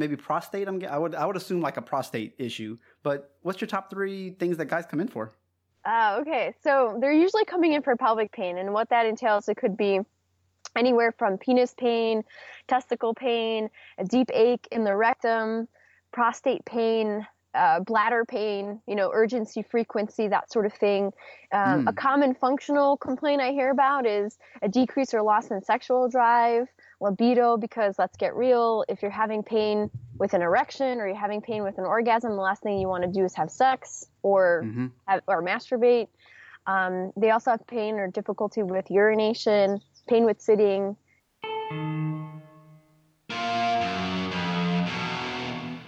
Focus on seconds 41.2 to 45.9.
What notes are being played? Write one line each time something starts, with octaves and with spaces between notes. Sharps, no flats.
A4
D#3
A#3 F4
F#2
F2
E2 B2